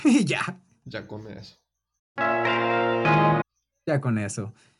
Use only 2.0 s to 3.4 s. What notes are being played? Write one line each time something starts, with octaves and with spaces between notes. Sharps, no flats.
A#2 C#4 E5
A#4 C5 F5
D#3 G#3 C#4 E4 D#5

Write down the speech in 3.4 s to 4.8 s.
Ya con eso.